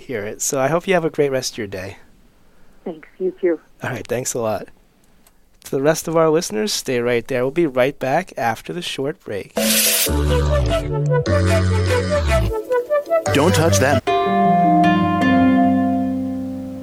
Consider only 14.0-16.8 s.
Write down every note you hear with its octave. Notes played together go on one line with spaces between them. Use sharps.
F4 G4
G3
F3
D#4
G2 F4
G2
C4 F4
G2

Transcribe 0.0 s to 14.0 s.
hear it. So I hope you have a great rest of your day. Thanks. You too. All right, thanks a lot. To the rest of our listeners, stay right there. We'll be right back after the short break. Don't touch that